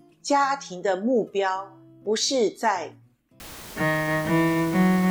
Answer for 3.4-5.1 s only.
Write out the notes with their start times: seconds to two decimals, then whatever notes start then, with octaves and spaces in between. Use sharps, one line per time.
3.78 D#3
4.25 E3
4.72 F#3